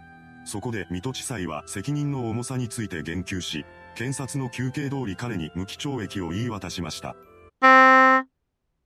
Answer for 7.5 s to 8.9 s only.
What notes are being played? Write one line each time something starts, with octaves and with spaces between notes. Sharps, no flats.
C4